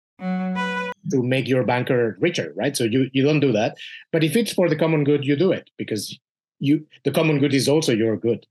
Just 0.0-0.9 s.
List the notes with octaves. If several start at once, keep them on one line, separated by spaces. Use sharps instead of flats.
F#3
B4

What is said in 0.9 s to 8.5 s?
to make your banker richer, right? So you you don't do that. But if it's for the common good, you do it because you the common good is also your good.